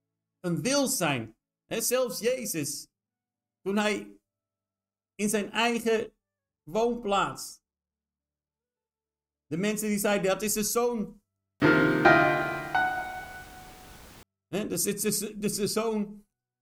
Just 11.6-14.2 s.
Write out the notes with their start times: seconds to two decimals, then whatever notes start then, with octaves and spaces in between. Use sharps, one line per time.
11.62 C3 D#3 F3 A#3 F6
12.05 D3 E4 F4 D#5 G5 F6
12.75 F#5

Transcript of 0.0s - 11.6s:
een wil zijn. He, zelfs Jezus, toen hij in zijn eigen woonplaats. De mensen die zeiden, dat is de zoon.